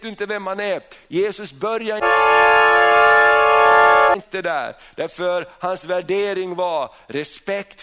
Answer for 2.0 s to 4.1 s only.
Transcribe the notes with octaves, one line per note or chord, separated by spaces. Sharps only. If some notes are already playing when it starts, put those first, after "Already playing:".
F4 A4 C#5 D5 F5 G#5